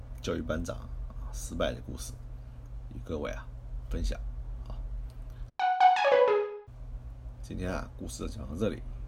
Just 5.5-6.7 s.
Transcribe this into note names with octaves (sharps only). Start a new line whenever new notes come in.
F#5
F#5
G#5
C#5
B4
G#4